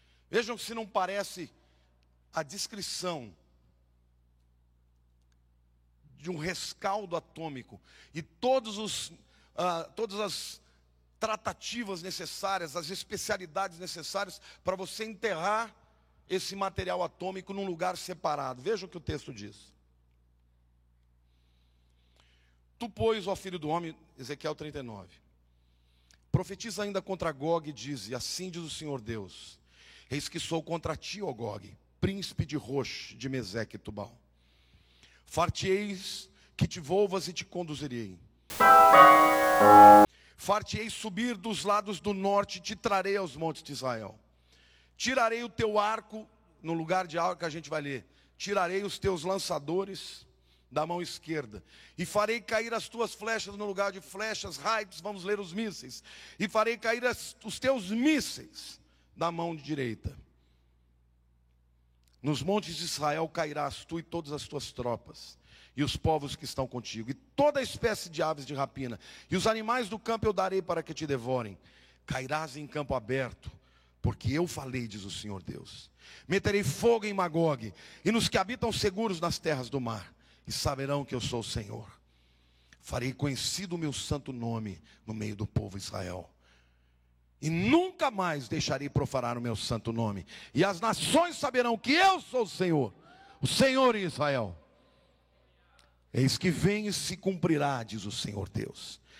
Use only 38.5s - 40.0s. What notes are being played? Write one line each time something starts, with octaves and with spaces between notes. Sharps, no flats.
B4 E5 G5
C#5 D#5 F5 F#5
G#2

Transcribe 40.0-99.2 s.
Farteei subir dos lados do norte e te trarei aos montes de Israel. Tirarei o teu arco, no lugar de arco que a gente vai ler. Tirarei os teus lançadores da mão esquerda, e farei cair as tuas flechas no lugar de flechas, raios, vamos ler os mísseis, e farei cair as, os teus mísseis da mão direita. Nos montes de Israel cairás tu e todas as tuas tropas, e os povos que estão contigo, e toda espécie de aves de rapina, e os animais do campo eu darei para que te devorem. Cairás em campo aberto, porque eu falei, diz o Senhor Deus. Meterei fogo em Magog, e nos que habitam seguros nas terras do mar e saberão que eu sou o Senhor. Farei conhecido o meu santo nome no meio do povo Israel. E nunca mais deixarei profanar o meu santo nome. E as nações saberão que eu sou o Senhor, o Senhor em Israel. Eis que vem e se cumprirá, diz o Senhor Deus.